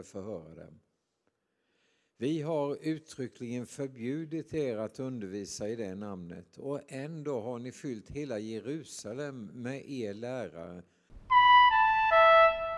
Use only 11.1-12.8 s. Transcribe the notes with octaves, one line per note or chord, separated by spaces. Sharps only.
B5
A5
E5